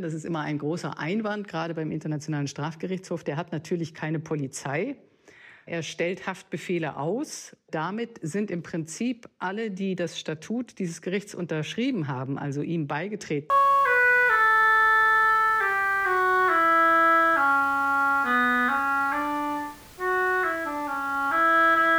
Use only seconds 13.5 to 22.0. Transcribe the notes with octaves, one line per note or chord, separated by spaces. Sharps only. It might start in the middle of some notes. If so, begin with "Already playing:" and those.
Already playing: C#5
B4
A4
G4
F#4
E4
C#4
B3
C#4
D4
F#4
E4
D4
C#4
E4
E4